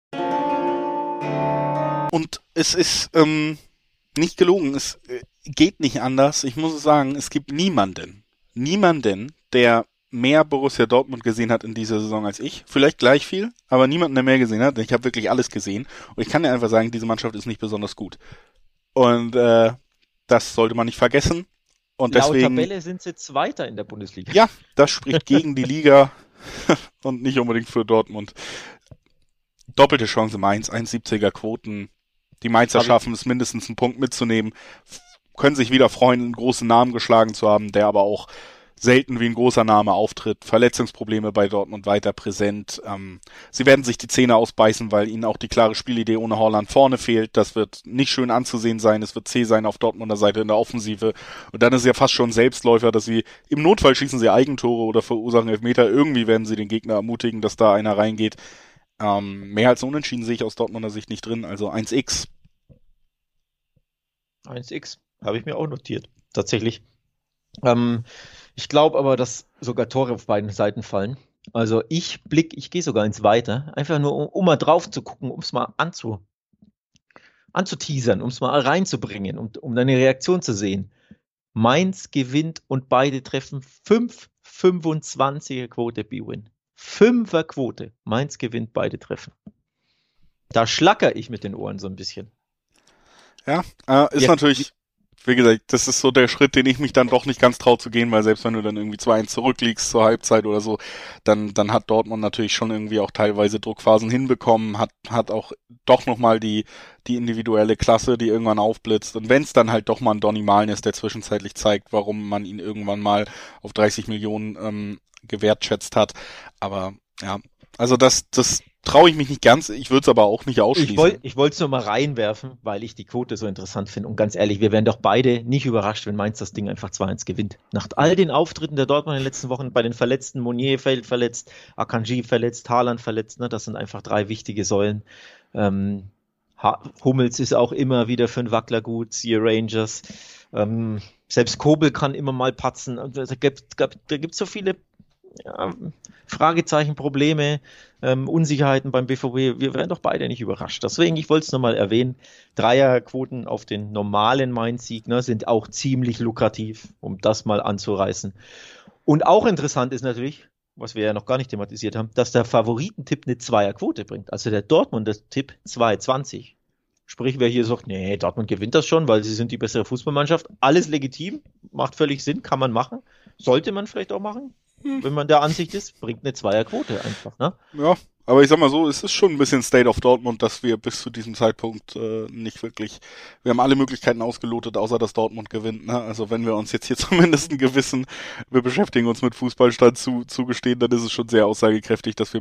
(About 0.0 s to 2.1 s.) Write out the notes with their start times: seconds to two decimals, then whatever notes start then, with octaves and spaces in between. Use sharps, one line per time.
0.13 A#3 C#4
0.18 F3
0.31 D4
0.50 C#4
0.67 D4
1.21 D3 F#3 A3 C4
1.75 D#4